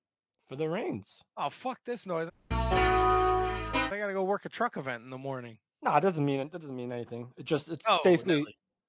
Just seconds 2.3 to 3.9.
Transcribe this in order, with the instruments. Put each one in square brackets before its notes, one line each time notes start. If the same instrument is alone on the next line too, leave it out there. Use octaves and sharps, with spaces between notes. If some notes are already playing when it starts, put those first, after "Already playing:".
[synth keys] B1 [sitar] A3
[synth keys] A1 [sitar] G#2 B3 [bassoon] F#4
[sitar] C4 D#4 B4